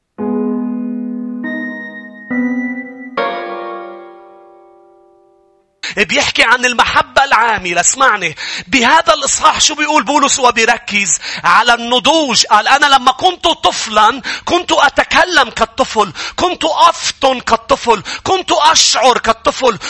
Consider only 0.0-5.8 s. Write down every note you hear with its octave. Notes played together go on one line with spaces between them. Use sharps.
G#3 B3
D#4 A#6
B3 C4 B6
G3 F4 A#4 B4 C#5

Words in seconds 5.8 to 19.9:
بيحكي عن المحبة العاملة. اسمعني. بهذا الإصحاح شو بيقول بولس وبيركز؟ على النضوج. قال أنا لما كنت طفلا كنت أتكلم كالطفل. كنت أفطن كالطفل. كنت أشعر كالطفل.